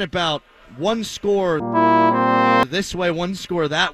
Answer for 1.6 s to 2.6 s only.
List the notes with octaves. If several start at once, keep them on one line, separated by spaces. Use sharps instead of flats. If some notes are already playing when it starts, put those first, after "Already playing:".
Already playing: A#2 G3 A#3
E4
C4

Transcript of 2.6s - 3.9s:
this way, one score that